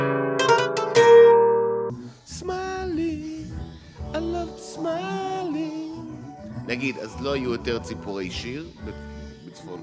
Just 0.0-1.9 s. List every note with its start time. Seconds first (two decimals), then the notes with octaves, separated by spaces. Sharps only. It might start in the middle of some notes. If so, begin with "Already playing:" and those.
Already playing: C#3 E3 G3
0.39 C5
0.49 A#4
0.58 B4
0.77 A4
0.95 A#2 G3 A#4